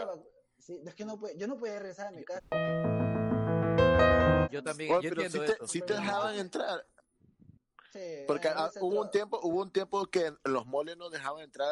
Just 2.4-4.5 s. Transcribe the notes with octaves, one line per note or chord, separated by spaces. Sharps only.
E3 D#5
E3
A2
A2
A2
A2
E3
E3
E2 C5
E2
D#5
E2
C5
D#3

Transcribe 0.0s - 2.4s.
día, sí, es que no yo no podía regresar a mi casa.